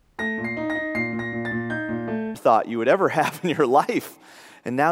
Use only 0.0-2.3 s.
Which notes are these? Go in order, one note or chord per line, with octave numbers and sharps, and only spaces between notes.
A3 A#6
A#2
C7
D#4
A#6
D#4
A#2 C7
A#2
A#6
A#2
A6
A#2
D#4 G6
A#2
A3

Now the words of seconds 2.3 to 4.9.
thought you would ever have in your life. And now